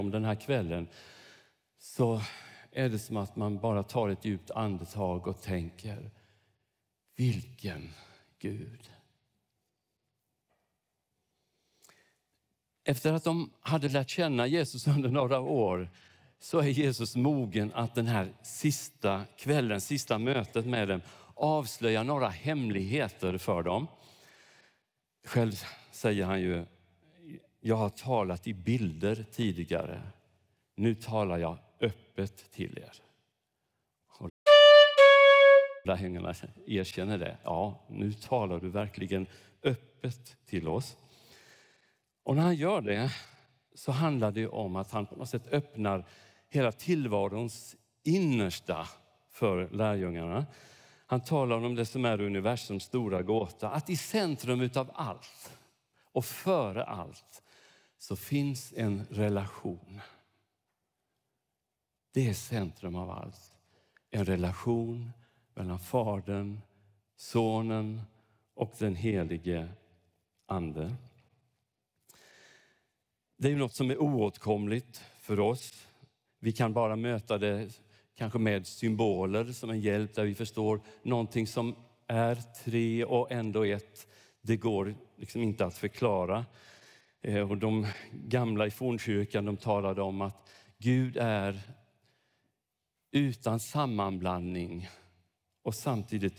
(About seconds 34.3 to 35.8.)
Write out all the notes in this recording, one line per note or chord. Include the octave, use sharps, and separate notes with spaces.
D5
C#5